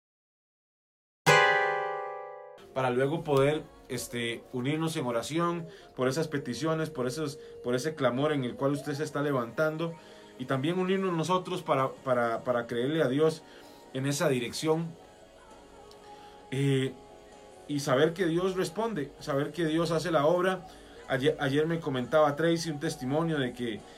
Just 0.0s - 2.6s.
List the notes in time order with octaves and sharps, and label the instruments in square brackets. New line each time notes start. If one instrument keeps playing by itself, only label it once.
[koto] G4 G#4 B4 C5 D5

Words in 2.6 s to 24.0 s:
para luego poder este, unirnos en oración por esas peticiones, por, esos, por ese clamor en el cual usted se está levantando y también unirnos nosotros para, para, creerle a Dios en esa dirección eh, y saber que Dios responde, saber que Dios hace la obra. Ayer, me comentaba Tracy un testimonio de que